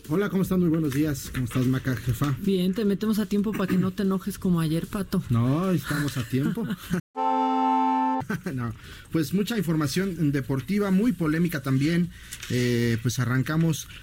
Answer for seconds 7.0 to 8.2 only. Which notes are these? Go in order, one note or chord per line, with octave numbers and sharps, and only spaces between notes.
C4 A4